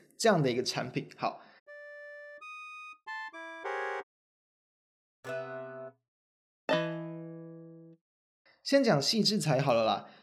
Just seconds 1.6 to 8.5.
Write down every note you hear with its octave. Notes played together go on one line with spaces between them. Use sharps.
D5
D#6
A5 C6
E4 D6
G4 G#4 A#4 C5 C#5 F#5
C3 B3 E5
E3 D#5 A5